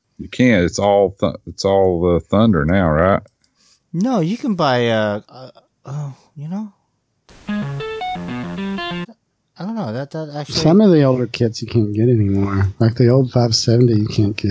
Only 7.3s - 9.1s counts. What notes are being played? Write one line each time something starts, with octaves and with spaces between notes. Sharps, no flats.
G#3
C#3
A4
F#5
F2
B2
F2
G3
F4
F3